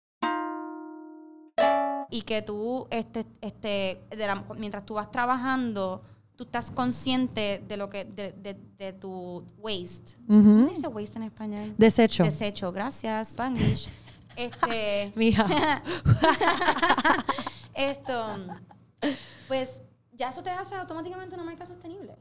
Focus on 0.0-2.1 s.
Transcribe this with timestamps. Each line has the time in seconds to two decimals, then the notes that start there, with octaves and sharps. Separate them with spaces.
0.22 D#4 F4
1.58 C#4 D5 E5